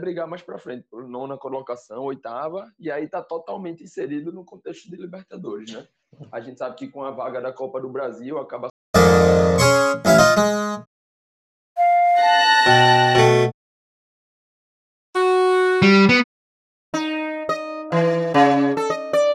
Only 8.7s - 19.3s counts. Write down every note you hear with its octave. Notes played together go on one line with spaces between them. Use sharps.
F2 G#2 D#3 D5
C#4 G#4 C#5 C6 C#6
A1 C#4 E4 F5
D#4 F4
G#3
F5
A5 F#6 A#6
B2 G5
B2 A3
F#4
G3
B3
D#4
D#5
E3
C#3
A4
D#5
D5